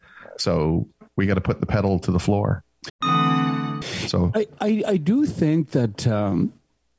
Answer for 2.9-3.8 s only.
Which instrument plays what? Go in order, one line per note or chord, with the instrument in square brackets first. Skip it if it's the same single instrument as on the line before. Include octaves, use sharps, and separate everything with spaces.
[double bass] D3 A3 [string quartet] E3 F#5 [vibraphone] C4 [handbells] D#6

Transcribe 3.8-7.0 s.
So I, I, I do think that um,